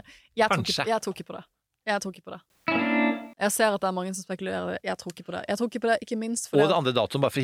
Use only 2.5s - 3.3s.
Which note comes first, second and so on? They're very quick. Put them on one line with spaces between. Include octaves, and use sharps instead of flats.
E4 C#4 A#3 D4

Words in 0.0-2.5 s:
Jeg tror, Kanskje. jeg tok ikke på det. Jeg tror ikke på det.